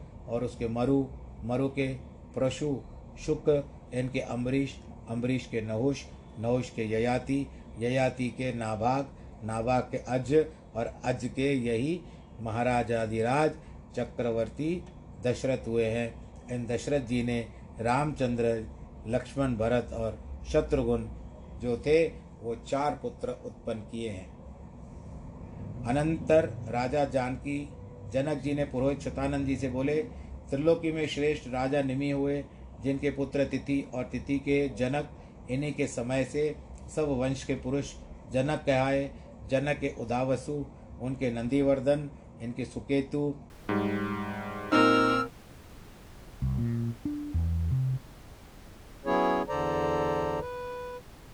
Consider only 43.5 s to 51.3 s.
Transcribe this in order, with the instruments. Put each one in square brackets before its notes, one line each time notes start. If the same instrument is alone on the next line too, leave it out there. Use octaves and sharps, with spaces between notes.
[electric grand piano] G#2 G3
[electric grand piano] A#2 C4 [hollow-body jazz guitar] D#4 [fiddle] A#4 [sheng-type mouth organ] E6 F6
[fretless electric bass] C2
A#2
D4
E2
C3
[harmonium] F#3 B3 C#4 E4 G#4 C#5
E2 D3 A4 C5 D5 A#5
B4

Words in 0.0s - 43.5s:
और उसके मरु मरु के प्रशु शुक इनके अम्बरीश अम्बरीश के नहुष नहुष के ययाति ययाति के नाभाग नाभाग के अज और अज के यही महाराजाधिराज चक्रवर्ती दशरथ हुए हैं। इन दशरथ जी ने रामचंद्र, लक्ष्मण, भरत और शत्रुघ्न जो थे, वो चार पुत्र उत्पन्न किए हैं। अनंतर राजा जानकी जनक जी ने पुरोहित शतानंद जी से बोले, त्रिलोकी में श्रेष्ठ राजा निमी हुए, जिनके पुत्र तिथि और तिथि के जनक इन्हीं के समय से सब वंश के पुरुष जनक कहाए, जनक के उदावसु, उनके नंदीवर्धन, इनके सुकेतु,